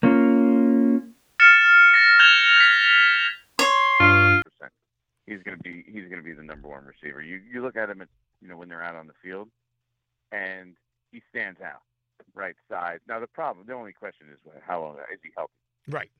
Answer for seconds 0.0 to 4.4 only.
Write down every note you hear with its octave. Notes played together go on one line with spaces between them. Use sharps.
A#3 C#4 F4
F6 A6 C#7 E7
A6 A#6
G6 G#6 E7 F7 G7
G6 B6
C#5 C6
G2 F4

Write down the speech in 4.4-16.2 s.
percent He's gonna be he's gonna be the number one receiver. You you look at him, at, you know, when they're out on the field, and he stands out, right size. Now the problem, the only question is how long is he healthy? Right.